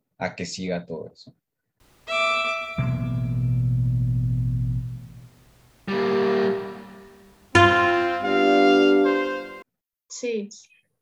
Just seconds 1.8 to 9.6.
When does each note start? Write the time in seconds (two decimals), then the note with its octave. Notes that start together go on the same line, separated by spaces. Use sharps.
2.07 E5 D6
2.78 A1 B2 F#3 A#3
5.88 G3 A#3
7.55 C4 F4
8.24 G3 B3 D4 F5
9.05 C5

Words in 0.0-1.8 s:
a que siga todo eso.